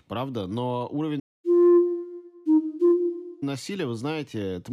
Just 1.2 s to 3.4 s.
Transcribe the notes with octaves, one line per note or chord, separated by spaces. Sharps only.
F4
D#4
F4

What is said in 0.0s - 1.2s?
правда? Но уровень